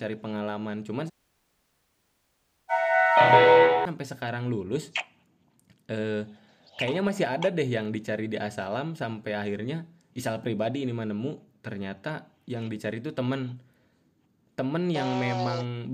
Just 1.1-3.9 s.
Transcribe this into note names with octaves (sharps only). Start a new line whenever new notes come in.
E5 F#5 A#5
B2 D5 D#5
G#4 B4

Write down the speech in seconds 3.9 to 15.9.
sampai sekarang lulus eh kayaknya masih ada deh yang dicari di Asalam sampai akhirnya Isal pribadi ini mah nemu ternyata yang dicari itu temen. Temen yang memang